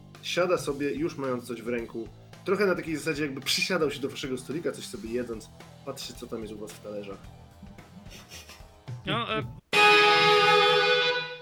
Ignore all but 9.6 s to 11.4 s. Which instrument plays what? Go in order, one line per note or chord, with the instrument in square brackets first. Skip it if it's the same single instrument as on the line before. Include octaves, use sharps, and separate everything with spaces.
[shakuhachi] G#4 [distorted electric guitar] B4 G#5